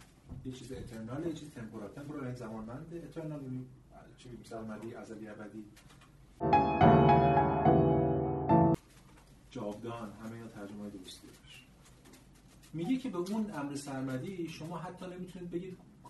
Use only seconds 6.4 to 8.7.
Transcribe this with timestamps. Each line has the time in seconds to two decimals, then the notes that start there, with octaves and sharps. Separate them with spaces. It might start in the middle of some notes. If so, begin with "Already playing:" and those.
Already playing: D#2 C#3 E3 A3 A5
6.53 G#5
6.81 D#2 C#3 E3 A3 F#5
7.09 G#5
7.37 G#5
7.65 D#2 C#3 E3 A3 F#5
8.49 C#3 E3 A3 A5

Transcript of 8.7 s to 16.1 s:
جاودان همه اینا ترجمه درستی میگه که به اون امر سرمدی شما حتی نمی‌تونید بگید